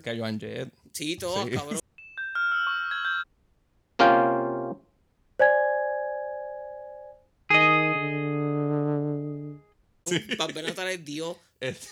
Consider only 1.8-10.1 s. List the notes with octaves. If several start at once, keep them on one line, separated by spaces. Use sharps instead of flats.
E7
G6
F6
E6
C#6
G#6
G6
C3 A#3 C#4 F4 F5 G5
C5 D5 G#5 G#6
D#3 G#4 D#5
D3